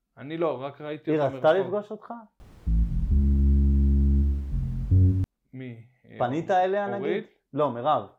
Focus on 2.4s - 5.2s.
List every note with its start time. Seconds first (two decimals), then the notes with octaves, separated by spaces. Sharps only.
2.67 A1
2.89 E1
3.11 C#2
4.52 F1
4.91 F#2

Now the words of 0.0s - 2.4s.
אני לא, רק ראיתי היא אותה רצתה לפגוש אותך?